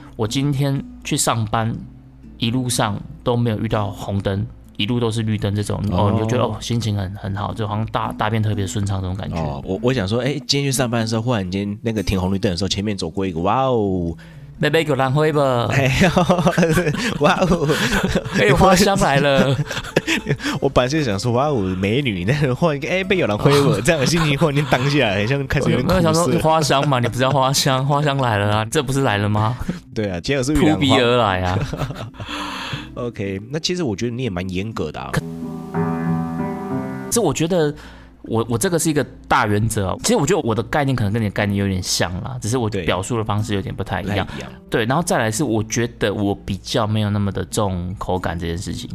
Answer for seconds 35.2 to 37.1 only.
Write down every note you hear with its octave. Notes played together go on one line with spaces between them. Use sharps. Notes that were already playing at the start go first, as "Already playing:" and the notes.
Already playing: E2
G3
E2
E2
G3
C3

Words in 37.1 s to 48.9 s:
是我觉得我我这个是一个大原则哦。其实我觉得我的概念可能跟你的概念有点像啦，只是我表述的方式有点不太一样。对，然后再来是我觉得我比较没有那么的重口感这件事情。